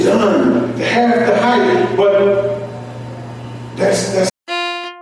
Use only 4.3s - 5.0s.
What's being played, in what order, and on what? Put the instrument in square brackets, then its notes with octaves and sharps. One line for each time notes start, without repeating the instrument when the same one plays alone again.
[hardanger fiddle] F4